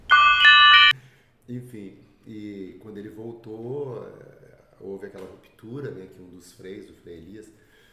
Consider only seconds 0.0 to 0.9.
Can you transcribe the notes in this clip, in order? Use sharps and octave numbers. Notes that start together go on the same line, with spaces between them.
D6 F#6 C7 G7
A6 D#7 F#7
F#6 A#6 D7 G7